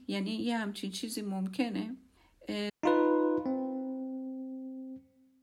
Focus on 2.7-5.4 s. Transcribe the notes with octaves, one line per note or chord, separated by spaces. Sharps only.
D#4 F4 B4
C4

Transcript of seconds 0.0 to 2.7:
یعنی یه همچین چیزی ممکنه.